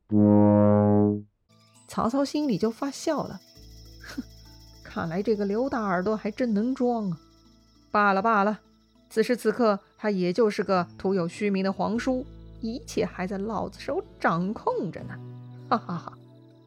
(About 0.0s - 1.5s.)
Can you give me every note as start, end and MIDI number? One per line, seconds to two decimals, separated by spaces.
0.12 1.15 44